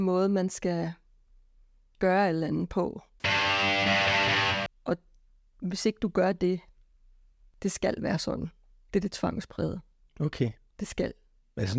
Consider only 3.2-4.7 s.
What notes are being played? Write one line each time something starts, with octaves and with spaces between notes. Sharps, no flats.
G2
G2
G2
G2